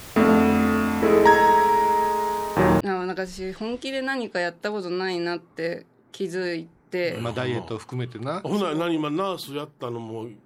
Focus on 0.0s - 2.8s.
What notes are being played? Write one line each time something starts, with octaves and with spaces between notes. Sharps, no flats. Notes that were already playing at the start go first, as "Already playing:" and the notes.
F2 D3 A3
G#3 A3 E4
A#5 G#6
D#2 A#2 F#3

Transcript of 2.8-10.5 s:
ななんか私本気で何かやったことないなって気づいて、まあ、ダイエットを含めてな。ほな、何今、ナースやったのも